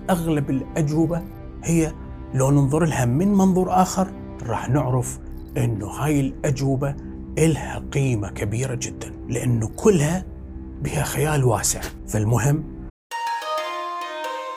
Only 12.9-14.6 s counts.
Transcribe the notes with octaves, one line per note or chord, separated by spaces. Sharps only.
A#5
G#5
D#5
F4
D#4
C5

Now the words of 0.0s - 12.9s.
أغلب الأجوبة هي لو ننظر لها من منظور آخر راح نعرف أنه هاي الأجوبة إلها قيمة كبيرة جدا لأنه كلها بها خيال واسع. فالمهم